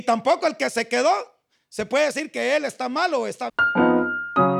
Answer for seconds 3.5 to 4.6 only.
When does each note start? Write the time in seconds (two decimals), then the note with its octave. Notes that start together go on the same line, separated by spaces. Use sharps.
3.59 F6
3.75 F2 F3 B3 D#4
4.36 C#3 F#3 C#4 D#6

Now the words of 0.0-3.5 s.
tampoco el que se quedó se puede decir que él está mal o está